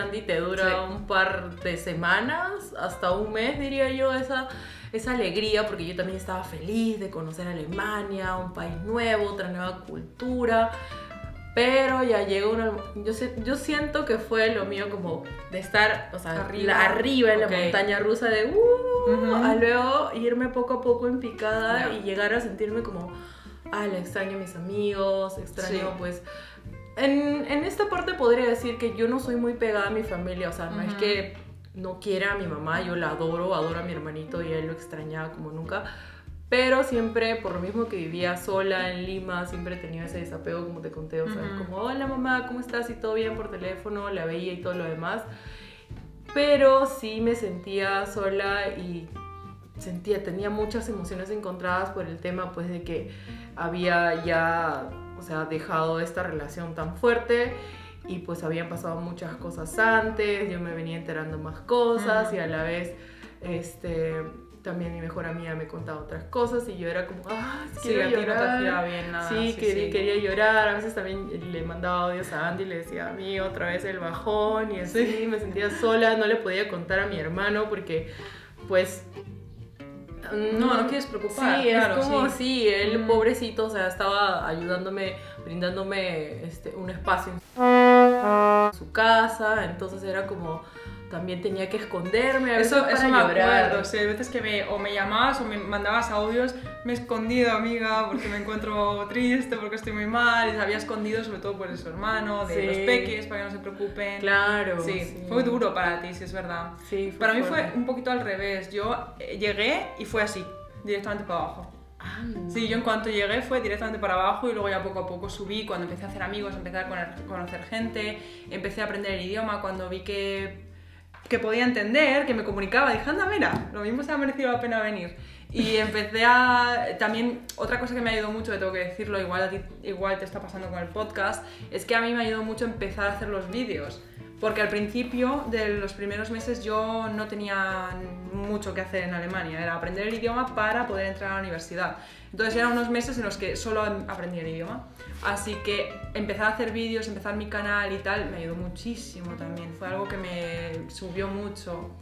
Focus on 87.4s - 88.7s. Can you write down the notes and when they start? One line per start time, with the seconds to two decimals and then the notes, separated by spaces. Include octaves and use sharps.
87.59 B3
88.24 G#3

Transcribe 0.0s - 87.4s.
Andy, te dura un par de semanas, hasta un mes diría yo, esa, esa alegría, porque yo también estaba feliz de conocer Alemania, un país nuevo, otra nueva cultura. Pero ya llegó una... Yo, yo siento que fue lo mío como de estar, o sea, arriba, arriba en la montaña rusa de... Uh, A luego irme poco a poco en picada y llegar a sentirme como... Ah, le extraño a mis amigos, extraño pues... En, en, esta parte podría decir que yo no soy muy pegada a mi familia, o sea, no es que no quiera a mi mamá, yo la adoro, adoro a mi hermanito y él lo extrañaba como nunca pero siempre, por lo mismo que vivía sola en Lima, siempre tenía ese desapego, como te conté, o sea, como, hola mamá, ¿cómo estás? Y todo bien por teléfono, la veía y todo lo demás. Pero sí me sentía sola y sentía, tenía muchas emociones encontradas por el tema, pues, de que había ya, o sea, dejado esta relación tan fuerte y pues habían pasado muchas cosas antes, yo me venía enterando más cosas y a la vez, este también mi mejor amiga me contaba otras cosas y yo era como, ah, quiero llorar. bien nada. Sí, quería, llorar. A veces también le mandaba audios a Andy y le decía a mí otra vez el bajón y así. Me sentía sola, no le podía contar a mi hermano porque, pues. No, no quieres preocupar. Sí, es como, sí, él pobrecito, o sea, estaba ayudándome, brindándome este, un espacio en